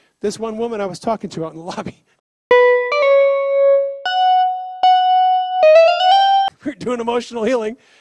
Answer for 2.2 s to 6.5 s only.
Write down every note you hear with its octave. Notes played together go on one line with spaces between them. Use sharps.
B4
D5
C#5
F#5
F#5
D#5
E5
F5
F#5
G5